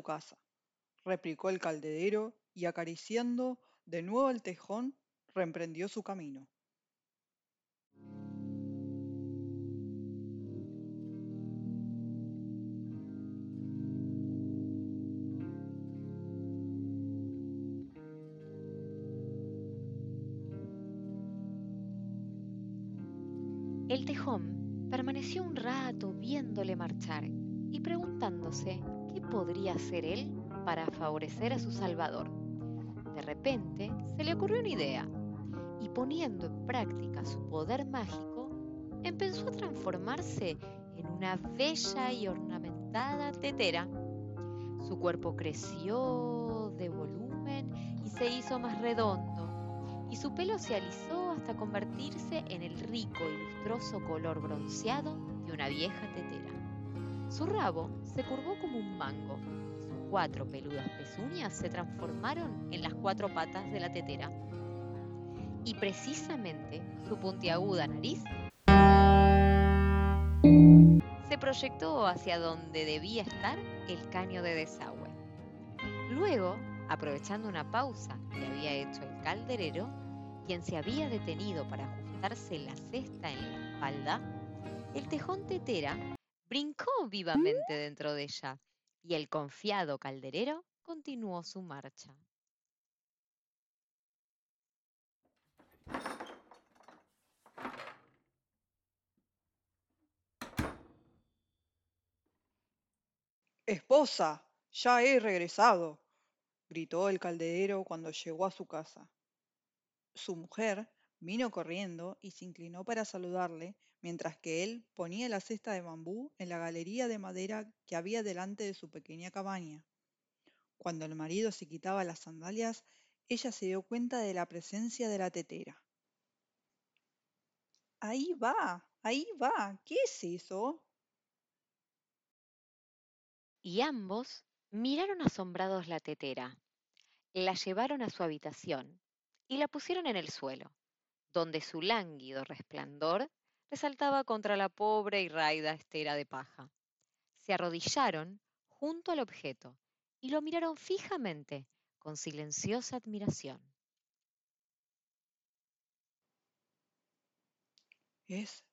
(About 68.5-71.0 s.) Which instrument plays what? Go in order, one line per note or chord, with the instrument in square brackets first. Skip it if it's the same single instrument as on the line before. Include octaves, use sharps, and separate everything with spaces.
[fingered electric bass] D#2 [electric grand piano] G3
[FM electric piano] E3 D4